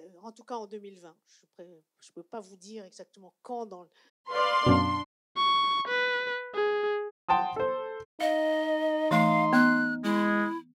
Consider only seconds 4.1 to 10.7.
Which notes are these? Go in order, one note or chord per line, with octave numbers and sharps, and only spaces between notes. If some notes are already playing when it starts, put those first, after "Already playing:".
B4 D5 F5 C6
F#2 B2 D4
C#6
B4
G#4
F#5 G5 A5 C6 D#6
A4 C5
D#4 D#5 F5
E3 A3 F5 C6
B3 F#6
G#3 E4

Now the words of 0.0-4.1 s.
en tout cas en 2020. Je ne peux pas vous dire exactement quand dans,